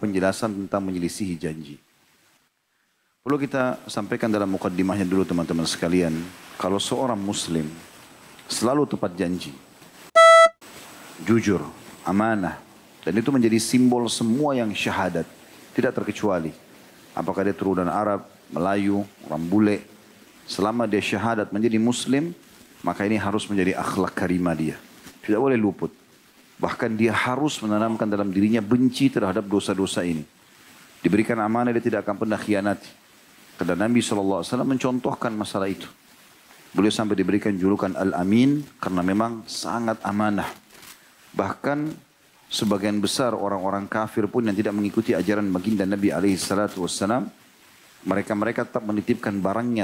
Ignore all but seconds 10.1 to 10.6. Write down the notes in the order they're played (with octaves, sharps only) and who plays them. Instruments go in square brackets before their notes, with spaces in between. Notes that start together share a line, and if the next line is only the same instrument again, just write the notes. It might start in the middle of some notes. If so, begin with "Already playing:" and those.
[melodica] E5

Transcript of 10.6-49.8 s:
jujur, amanah, dan itu menjadi simbol semua yang syahadat, tidak terkecuali. Apakah dia turunan Arab, Melayu, orang bule, selama dia syahadat menjadi muslim, maka ini harus menjadi akhlak karimah dia. Tidak boleh luput. Bahkan dia harus menanamkan dalam dirinya benci terhadap dosa-dosa ini. Diberikan amanah dia tidak akan pernah khianati. Karena Nabi SAW mencontohkan masalah itu. Beliau sampai diberikan julukan Al-Amin karena memang sangat amanah. Bahkan sebagian besar orang-orang kafir pun yang tidak mengikuti ajaran baginda Nabi SAW, mereka-mereka tetap menitipkan barangnya